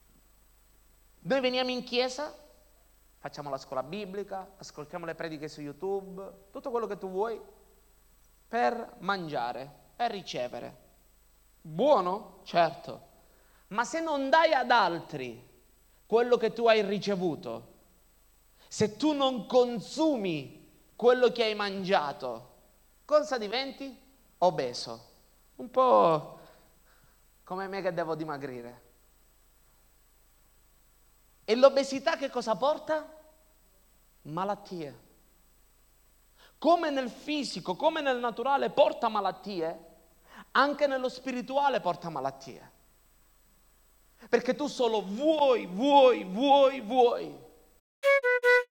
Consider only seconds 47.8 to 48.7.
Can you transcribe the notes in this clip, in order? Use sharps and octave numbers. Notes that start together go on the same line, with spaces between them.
C#5
B4
B4